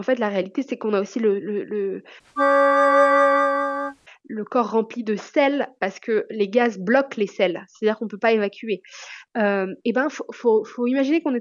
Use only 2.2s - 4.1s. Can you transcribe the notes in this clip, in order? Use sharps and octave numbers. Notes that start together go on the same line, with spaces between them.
C#4 C#5 D6 G6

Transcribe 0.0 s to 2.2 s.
fait, la réalité, c'est qu'on a aussi le, le,